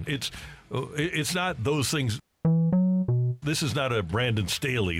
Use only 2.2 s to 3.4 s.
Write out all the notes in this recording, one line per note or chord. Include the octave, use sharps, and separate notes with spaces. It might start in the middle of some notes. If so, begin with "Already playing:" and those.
E3
F#3
B2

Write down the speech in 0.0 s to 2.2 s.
It's it's not those things.